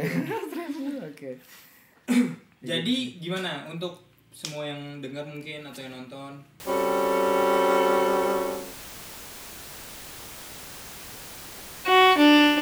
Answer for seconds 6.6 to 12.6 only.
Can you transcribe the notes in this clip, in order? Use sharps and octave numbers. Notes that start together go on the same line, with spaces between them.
G3 C4 C#4 F#4 A4
F#4
D4